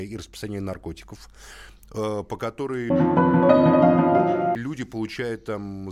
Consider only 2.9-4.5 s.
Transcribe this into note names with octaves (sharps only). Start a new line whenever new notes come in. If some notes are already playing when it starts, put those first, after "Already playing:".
Already playing: F2 D#3 C#5
F3
F2 B4
F3
C#5
F2 D#5
F3
D#5
F2 F5
F3
F#3 F5